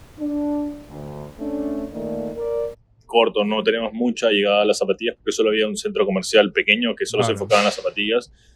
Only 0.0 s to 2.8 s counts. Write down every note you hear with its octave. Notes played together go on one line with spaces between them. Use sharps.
D4
D2
A3 C#4 D4
A#2 D#3 A3 A#3 A4 D5
A#4 D5